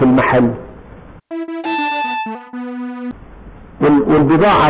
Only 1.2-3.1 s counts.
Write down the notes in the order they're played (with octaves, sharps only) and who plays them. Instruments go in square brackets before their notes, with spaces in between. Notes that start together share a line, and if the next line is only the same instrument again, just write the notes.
[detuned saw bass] E4
E4
[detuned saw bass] E4 [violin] A5
[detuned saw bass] D4
D4
B3
A3
B3
B3